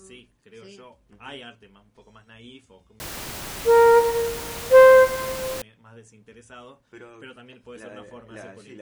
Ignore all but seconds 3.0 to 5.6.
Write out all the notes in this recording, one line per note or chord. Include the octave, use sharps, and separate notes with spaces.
A#4
C5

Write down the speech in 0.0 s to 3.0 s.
Sí, creo Sí. yo. Hay arte más, un poco más naif o